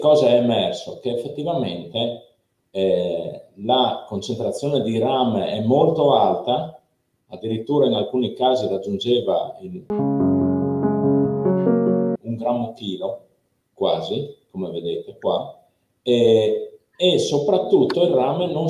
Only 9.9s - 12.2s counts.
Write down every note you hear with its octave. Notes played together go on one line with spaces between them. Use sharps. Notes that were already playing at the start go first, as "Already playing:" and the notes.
Already playing: G#3
C#3
F#2
F#2
C#3
G#3
C#3
C#3
F#3
A#3
F#3